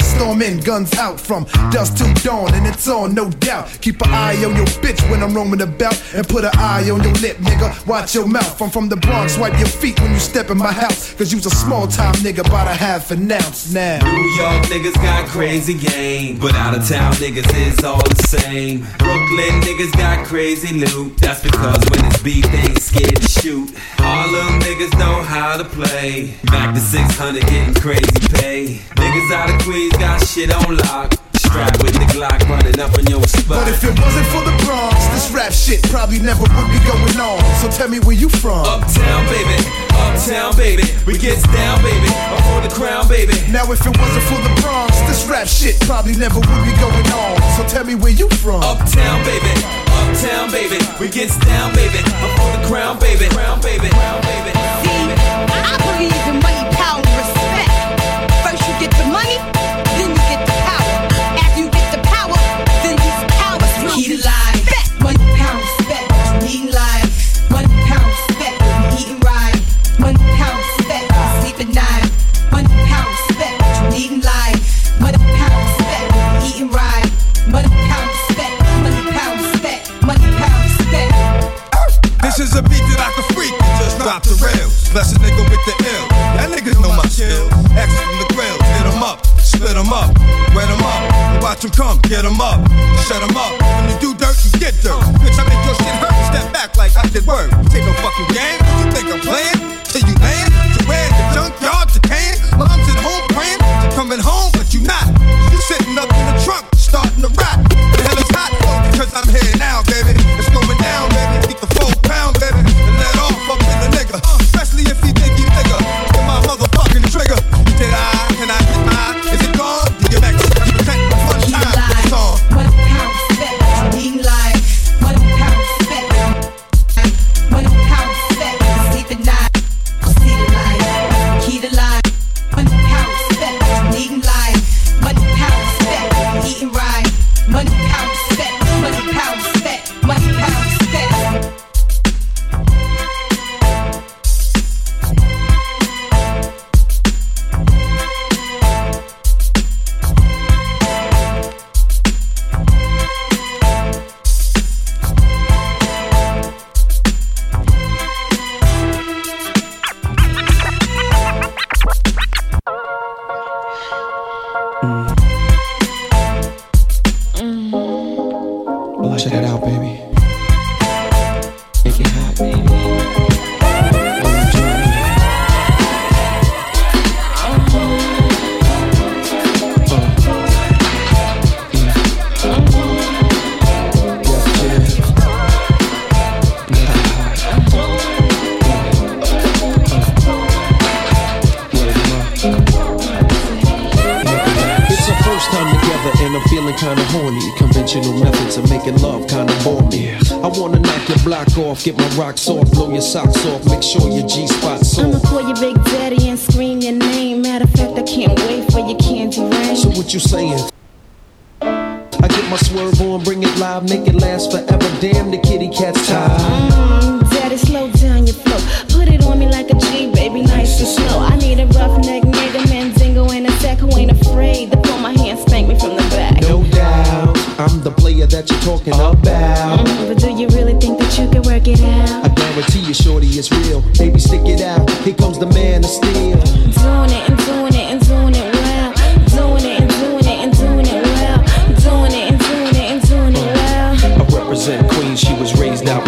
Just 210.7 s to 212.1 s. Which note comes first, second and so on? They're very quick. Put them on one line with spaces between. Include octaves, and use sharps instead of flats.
D4 A3 E4